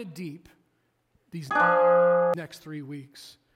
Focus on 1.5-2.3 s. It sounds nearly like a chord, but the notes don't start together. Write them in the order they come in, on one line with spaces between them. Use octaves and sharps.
G#4 D4 F3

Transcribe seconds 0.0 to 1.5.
of deep these